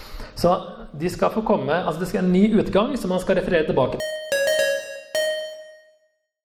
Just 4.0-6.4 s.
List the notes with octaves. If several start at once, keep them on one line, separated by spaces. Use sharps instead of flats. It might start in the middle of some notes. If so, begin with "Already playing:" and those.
Already playing: D#5
C#5
D#5
C#5
D#5